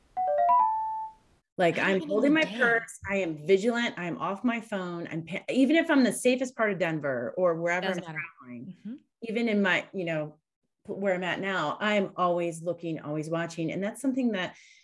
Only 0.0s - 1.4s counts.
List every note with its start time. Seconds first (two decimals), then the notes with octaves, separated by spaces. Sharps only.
0.17 F#5
0.27 D5
0.38 F5
0.49 B5
0.59 A5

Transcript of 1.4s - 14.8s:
Like I'm holding my purse. I am vigilant. I'm off my phone. I'm pa- even if I'm the safest part of Denver or wherever Doesn't I'm matter. traveling. Mhm. Even in my, you know, where I'm at now, I'm always looking, always watching, and that's something that.